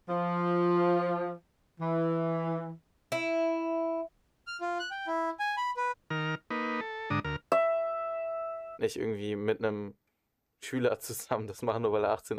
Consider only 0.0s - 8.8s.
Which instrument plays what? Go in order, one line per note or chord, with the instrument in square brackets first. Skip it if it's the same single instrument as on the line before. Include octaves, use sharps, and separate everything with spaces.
[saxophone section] F3
E3
[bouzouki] E4
[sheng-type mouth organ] F6
F4
F#6
G5
E4
G#5
B5
B4
[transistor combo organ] D#3 A#4 F6
A#3 D#4 B4
A4
G#2 D3 D4 A#5 D#6
D2 A#4 F6
[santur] E5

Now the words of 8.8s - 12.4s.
nicht irgendwie mit einem Schüler zusammen das machen, nur weil er 18